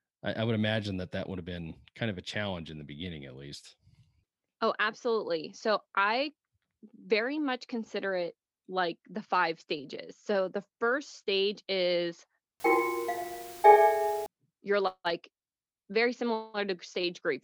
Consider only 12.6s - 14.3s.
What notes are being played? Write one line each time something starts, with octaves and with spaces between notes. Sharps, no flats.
F4 F#4 A#4 G5
F5
G#4 A4 D5 E5 G5 G#5